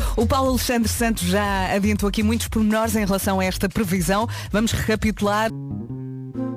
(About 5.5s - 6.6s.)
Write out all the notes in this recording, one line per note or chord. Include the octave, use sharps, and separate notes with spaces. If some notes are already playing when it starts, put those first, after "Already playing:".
Already playing: C#3
G#2
A#2
C3
A#2 C4